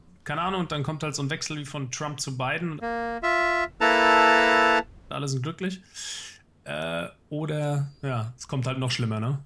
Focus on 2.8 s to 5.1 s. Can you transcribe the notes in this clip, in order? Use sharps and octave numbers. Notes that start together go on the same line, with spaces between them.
A#3
F4 E5
A#3 E4 A4 B4 A5 A#5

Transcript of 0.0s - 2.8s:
keine Ahnung, und dann kommt halt so ein Wechsel wie von Trump zu Biden und